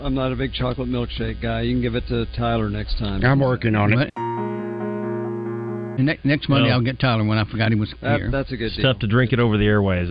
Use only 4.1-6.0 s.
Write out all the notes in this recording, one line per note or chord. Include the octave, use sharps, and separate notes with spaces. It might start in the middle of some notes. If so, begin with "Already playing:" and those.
A#2 A#5
G#3
A#2
G#3
A#2
G#3
A#2
G#3